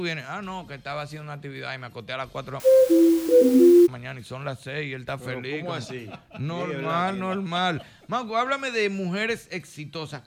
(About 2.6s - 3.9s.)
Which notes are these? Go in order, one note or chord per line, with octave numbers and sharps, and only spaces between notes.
C5
E4
B4
C4
F4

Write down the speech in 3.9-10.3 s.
mañana y son las 6 y él está Pero, feliz. ¿cómo así? Normal, normal. Marco, háblame de mujeres exitosas.